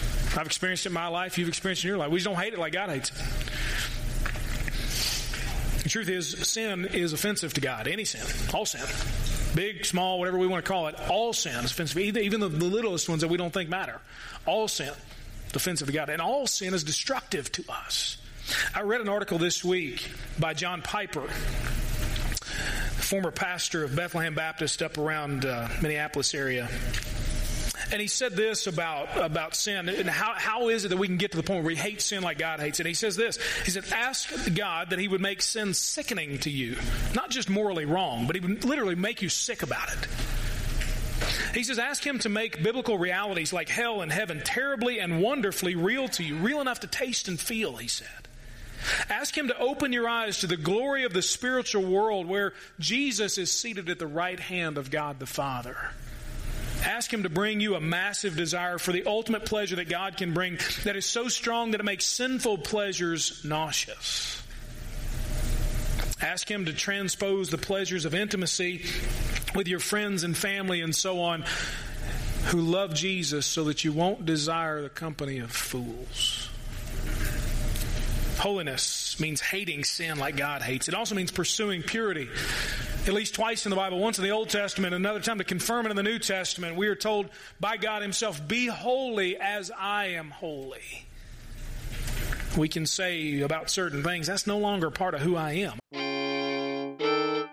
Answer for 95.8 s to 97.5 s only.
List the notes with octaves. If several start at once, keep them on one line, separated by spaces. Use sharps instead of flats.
C#3 F4 G5
D#3 D4 A4 G5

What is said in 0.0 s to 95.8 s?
I've experienced it in my life. You've experienced it in your life. We just don't hate it like God hates it. The truth is, sin is offensive to God. Any sin. All sin. Big, small, whatever we want to call it. All sin is offensive. Even the littlest ones that we don't think matter. All sin offensive to God. And all sin is destructive to us. I read an article this week by John Piper, former pastor of Bethlehem Baptist up around uh, Minneapolis area. And he said this about, about sin and how, how is it that we can get to the point where we hate sin like God hates it? He says this. He said, ask God that he would make sin sickening to you. Not just morally wrong, but he would literally make you sick about it. He says, ask him to make biblical realities like hell and heaven terribly and wonderfully real to you, real enough to taste and feel, he said. Ask him to open your eyes to the glory of the spiritual world where Jesus is seated at the right hand of God the Father. Ask Him to bring you a massive desire for the ultimate pleasure that God can bring that is so strong that it makes sinful pleasures nauseous. Ask Him to transpose the pleasures of intimacy with your friends and family and so on who love Jesus so that you won't desire the company of fools. Holiness means hating sin like God hates. It also means pursuing purity. At least twice in the Bible, once in the Old Testament, another time to confirm it in the New Testament. We are told by God Himself, Be holy as I am holy. We can say about certain things, that's no longer part of who I am.